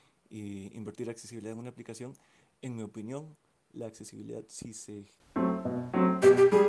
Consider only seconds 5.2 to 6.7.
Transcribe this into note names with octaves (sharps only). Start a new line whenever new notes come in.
F#3 A3 C4
B2
F#3 A3 C4
B2 G4
G4
G3 G#4